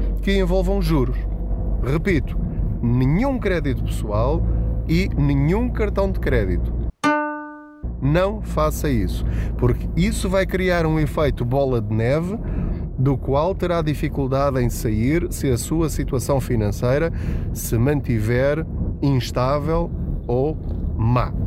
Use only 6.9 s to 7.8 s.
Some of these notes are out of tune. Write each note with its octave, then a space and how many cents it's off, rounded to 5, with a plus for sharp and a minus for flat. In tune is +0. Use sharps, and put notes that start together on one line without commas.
D4 +30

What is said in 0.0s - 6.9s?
que envolvam juros. Repito, nenhum crédito pessoal e nenhum cartão de crédito.